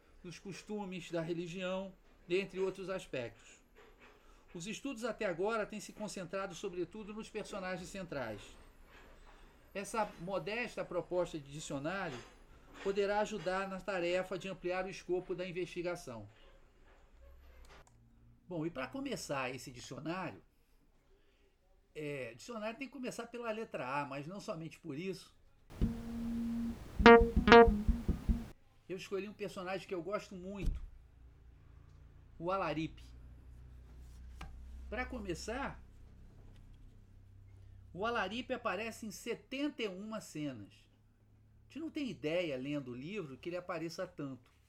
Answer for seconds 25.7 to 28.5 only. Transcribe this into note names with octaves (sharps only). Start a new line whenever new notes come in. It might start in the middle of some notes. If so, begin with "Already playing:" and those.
A#3
G#3
A#3
A#3
B3
G#3
A#3
G#3
A#3
B3
A#3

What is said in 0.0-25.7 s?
dos costumes, da religião, dentre outros aspectos. Os estudos até agora têm se concentrado sobretudo nos personagens centrais. Essa modesta proposta de dicionário poderá ajudar na tarefa de ampliar o escopo da investigação. Bom, e para começar esse dicionário, é, dicionário tem que começar pela letra A, mas não somente por isso.